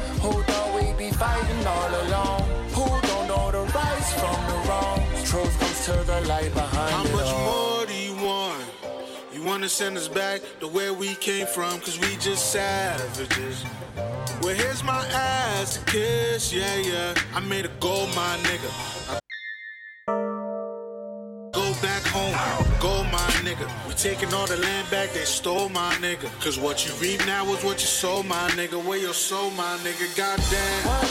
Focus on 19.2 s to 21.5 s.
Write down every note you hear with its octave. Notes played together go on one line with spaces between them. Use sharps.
A6 A#6 C7
G#3 A#4 D5 E5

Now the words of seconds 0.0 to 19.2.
Who thought we be fighting all alone? Who don't know the rights from the wrongs? Truth comes to the light behind How it much all. more do? You wanna send us back to where we came from, cause we just savages. Well, here's my ass to kiss, yeah, yeah. I made a gold mine, nigga. I